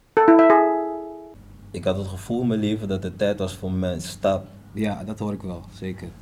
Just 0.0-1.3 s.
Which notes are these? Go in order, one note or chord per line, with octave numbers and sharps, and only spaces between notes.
A4
E4
E5
G#4